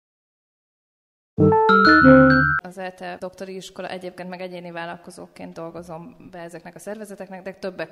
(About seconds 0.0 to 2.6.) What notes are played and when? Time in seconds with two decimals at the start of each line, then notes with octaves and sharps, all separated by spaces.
1.38 G2 D#3 G3 A4
1.52 A5
1.69 G3 E6 F6
1.85 D#2 D#4 E6 F#6 A6
2.02 D#2 D3 C4
2.30 G6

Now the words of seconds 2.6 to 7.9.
az ELTE doktori iskola, egyébként meg egyéni vállalkozóként dolgozom be ezeknek a szervezeteknek, de többek